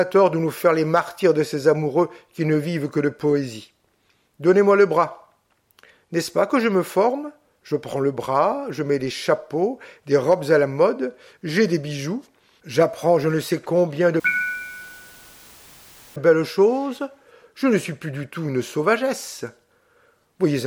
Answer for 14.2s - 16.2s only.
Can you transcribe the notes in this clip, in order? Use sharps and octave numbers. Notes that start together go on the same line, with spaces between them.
F#6 C#7 D7